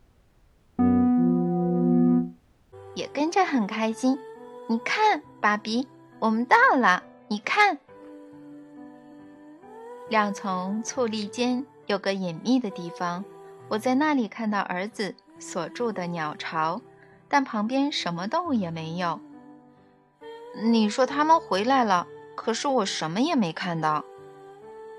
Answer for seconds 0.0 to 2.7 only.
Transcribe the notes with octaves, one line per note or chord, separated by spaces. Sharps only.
F#2 B3
F3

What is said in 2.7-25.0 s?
也跟着很开心。你看，爸比，我们到了。你看，两丛醋栗间有个隐秘的地方，我在那里看到儿子所住的鸟巢，但旁边什么动物也没有。你说他们回来了，可是我什么也没看到。